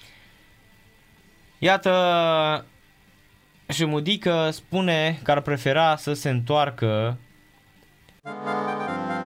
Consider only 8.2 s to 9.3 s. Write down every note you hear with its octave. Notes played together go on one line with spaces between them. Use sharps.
D3 G#3 B3 F5
F5
G5
G5
G2 F3 C4 F5
F5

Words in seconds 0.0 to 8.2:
Iată, și Mudică spune că ar prefera să se întoarcă